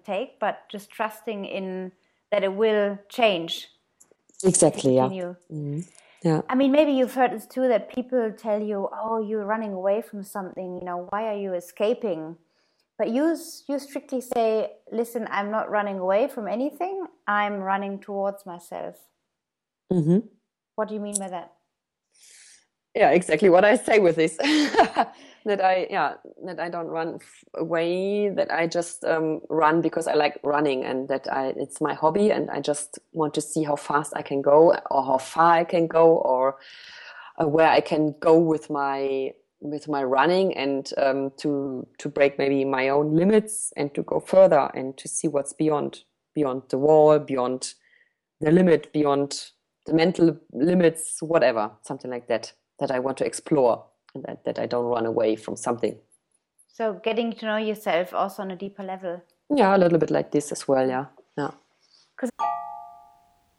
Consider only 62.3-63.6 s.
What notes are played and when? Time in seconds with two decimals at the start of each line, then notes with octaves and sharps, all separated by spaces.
62.39 F5 G#5 A5 D6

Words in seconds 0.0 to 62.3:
take but just trusting in that it will change exactly yeah. Mm-hmm. yeah. I mean maybe you've heard this too that people tell you oh you're running away from something you know why are you escaping? But you you strictly say listen i'm not running away from anything. I'm running towards myself. Mm-hmm. what do you mean by that? Yeah exactly what i say with this that i yeah that i don't run away that i just um, run because i like running and that i it's my hobby and i just want to see how fast i can go or how far i can go or uh, where i can go with my with my running and um, to to break maybe my own limits and to go further and to see what's beyond beyond the wall beyond the limit beyond the mental limits whatever something like that that I want to explore and that, that I don't run away from something. So getting to know yourself also on a deeper level. Yeah, a little bit like this as well. Yeah, yeah. Because